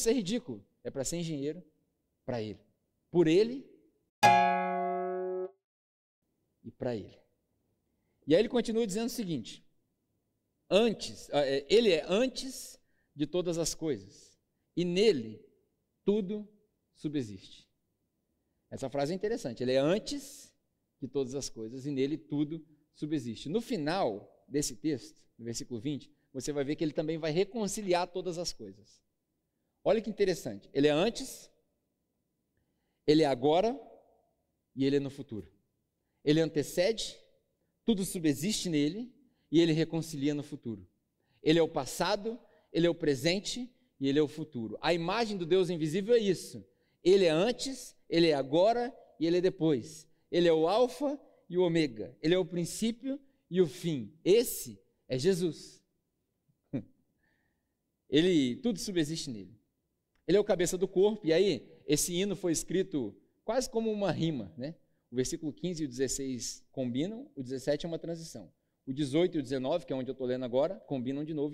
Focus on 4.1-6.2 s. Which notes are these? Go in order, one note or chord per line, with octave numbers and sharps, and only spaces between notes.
F#3 F5 G#5